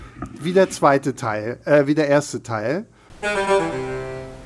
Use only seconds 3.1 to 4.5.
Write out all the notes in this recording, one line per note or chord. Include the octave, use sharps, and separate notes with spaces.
G#3
G3
G3
E3
C3